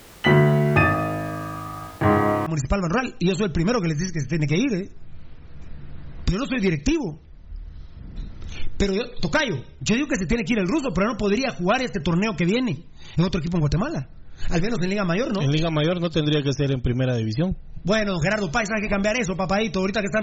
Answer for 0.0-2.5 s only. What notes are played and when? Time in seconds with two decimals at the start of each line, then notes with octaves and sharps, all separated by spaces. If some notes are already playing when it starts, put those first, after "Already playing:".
0.24 D2 F#4 B6 F#7
0.76 G#1 D#6 A6 D#7
2.01 C#2 G#2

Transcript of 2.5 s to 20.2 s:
Municipal Manuel y yo soy el primero que les dice que se tiene que ir, ¿eh? Pero yo no soy directivo. Pero yo, Tocayo, yo digo que se tiene que ir el ruso, pero no podría jugar este torneo que viene en otro equipo en Guatemala. Al menos en Liga Mayor, ¿no? En Liga Mayor no tendría que ser en Primera División. Bueno, Gerardo Páez, hay que cambiar eso, papadito. Ahorita que están